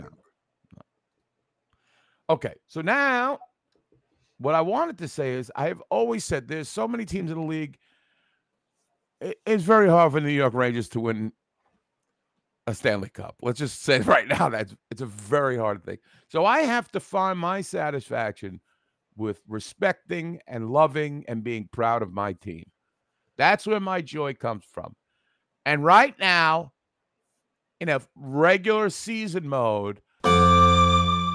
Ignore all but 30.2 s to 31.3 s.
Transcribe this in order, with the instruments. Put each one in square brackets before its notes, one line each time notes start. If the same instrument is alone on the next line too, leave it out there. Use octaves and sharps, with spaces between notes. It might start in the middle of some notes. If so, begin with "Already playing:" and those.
[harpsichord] F2 F#5 [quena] D6